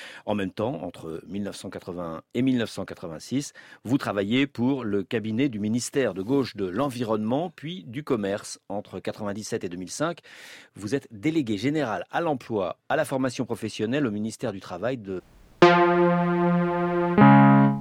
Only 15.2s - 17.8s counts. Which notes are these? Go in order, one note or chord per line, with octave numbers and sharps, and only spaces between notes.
F3
C#3 G#3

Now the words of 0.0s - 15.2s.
En même temps, entre 1980 et 1986, vous travaillez pour le cabinet du ministère de gauche de l'Environnement, puis du Commerce entre 97 et 2005. Vous êtes délégué général à l'emploi, à la formation professionnelle au ministère du Travail de